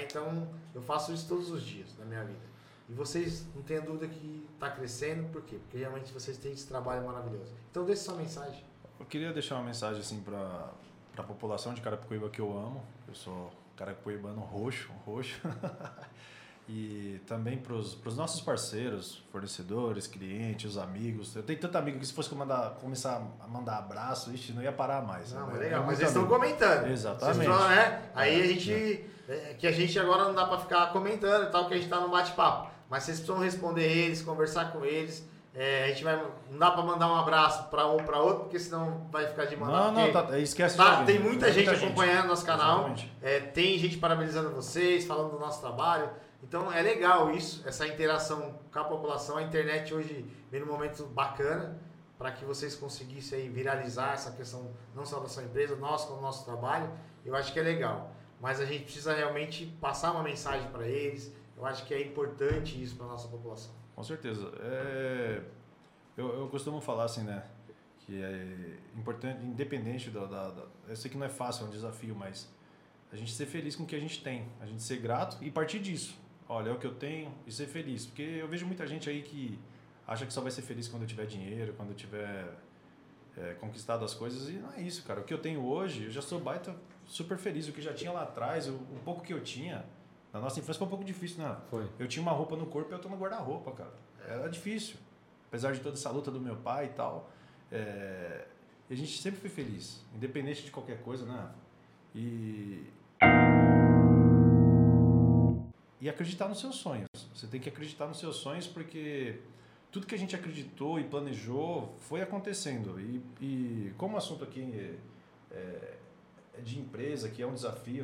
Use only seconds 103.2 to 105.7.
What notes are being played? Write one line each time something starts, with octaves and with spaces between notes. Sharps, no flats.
E2 A#2 D#4 F5 F#5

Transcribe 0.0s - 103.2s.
Então, eu faço isso todos os dias na minha vida. E vocês não tenham dúvida que está crescendo, por quê? Porque realmente vocês têm esse trabalho maravilhoso. Então, deixe sua mensagem. Eu queria deixar uma mensagem assim para a população de Carapicuíba que eu amo. Eu sou carapicuíbano roxo, roxo. e também para os nossos parceiros, fornecedores, clientes, amigos. Eu tenho tanto amigo que se fosse mandar, começar a mandar abraço, ixi, não ia parar mais. Não, né? mas legal, mas eles estão comentando. Exatamente. Estão, né? Aí a gente. É. Que a gente agora não dá para ficar comentando e tal, que a gente está no bate-papo. Mas vocês precisam responder eles, conversar com eles. É, a gente vai. Não dá para mandar um abraço para um para outro, porque senão vai ficar de mandar. Não, não, tá, esquece tá, Tem muita, gente, gente acompanhando nosso canal. É, tem gente parabenizando vocês, falando do nosso trabalho. Então é legal isso, essa interação com a população. A internet hoje vem num momento bacana para que vocês conseguissem aí viralizar essa questão, não só da sua empresa, nós com o nosso trabalho. Eu acho que é legal. Mas a gente precisa realmente passar uma mensagem para eles. Eu acho que é importante isso para a nossa população. Com certeza. É... Eu, eu costumo falar assim, né? Que é importante, independente da, da, da. Eu sei que não é fácil, é um desafio, mas a gente ser feliz com o que a gente tem, a gente ser grato e partir disso olha, é o que eu tenho e ser feliz. Porque eu vejo muita gente aí que acha que só vai ser feliz quando eu tiver dinheiro, quando eu tiver é, conquistado as coisas. E não é isso, cara. O que eu tenho hoje, eu já sou baita super feliz. O que já tinha lá atrás, o, o pouco que eu tinha, na nossa infância foi um pouco difícil, né? Foi. Eu tinha uma roupa no corpo e eu tô no guarda-roupa, cara. Era difícil. Apesar de toda essa luta do meu pai e tal. É, a gente sempre foi feliz, independente de qualquer coisa, né? E,